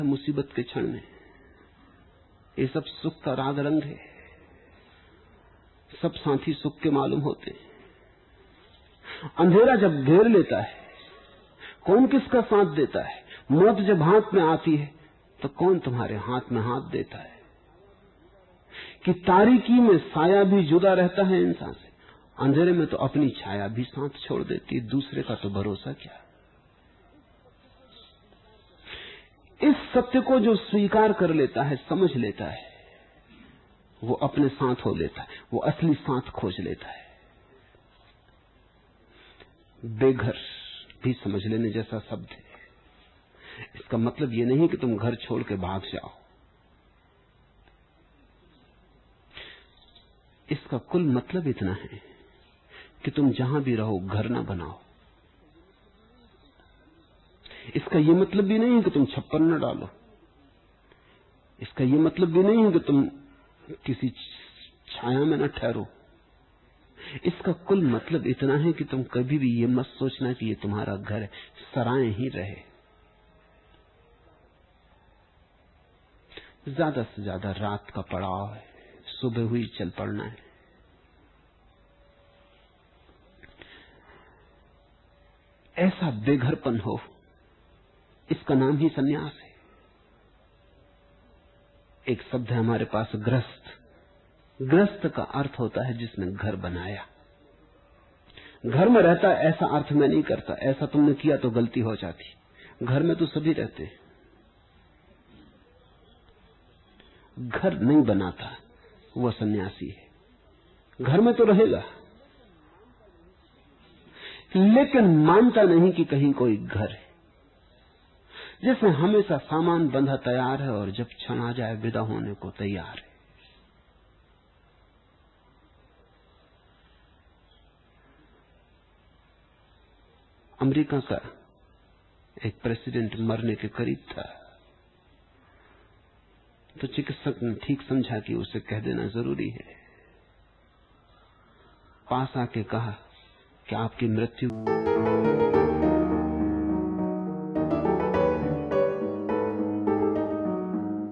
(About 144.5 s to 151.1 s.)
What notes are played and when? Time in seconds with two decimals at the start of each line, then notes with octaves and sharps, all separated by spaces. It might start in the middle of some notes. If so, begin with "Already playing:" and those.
Already playing: A2
144.67 E3 G4 A4
144.86 G#4 A#4
144.96 A2
145.05 A4 B4
145.24 D3 G#4 A#4
145.40 G#4 A#4
145.53 D#2 G4 A4
145.82 F#3 D#4 F4
146.12 D#2
146.40 G#2
146.69 F#3 D#4
146.98 F#3 D#4
147.27 D#3
147.55 D#2 D#4
147.70 D4 E4
147.84 F#3 G4 A4
148.00 A4 B4
148.14 D#2 B4 C#5
148.42 D3
148.71 G3 B4 C#5
149.01 G#2
149.29 G#2 A4 B4
149.59 G#2
149.87 G#2 G4 A4
149.97 G#4
150.01 G4 A4
150.16 G#2 D#4
150.30 D#4
150.45 F#3
150.73 G#2